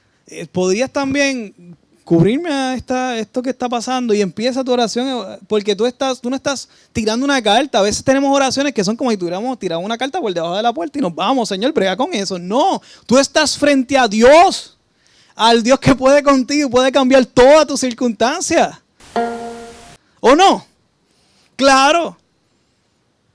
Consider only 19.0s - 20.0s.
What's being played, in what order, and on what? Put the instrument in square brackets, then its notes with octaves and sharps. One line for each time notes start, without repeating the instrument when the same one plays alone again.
[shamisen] A#3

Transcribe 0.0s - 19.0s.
eh, podrías también cubrirme a esta, esto que está pasando y empieza tu oración eh, porque tú, estás, tú no estás tirando una carta. A veces tenemos oraciones que son como si tuviéramos tirado una carta por debajo de la puerta y nos vamos, Señor, brega con eso. No, tú estás frente a Dios, al Dios que puede contigo y puede cambiar todas tus circunstancias.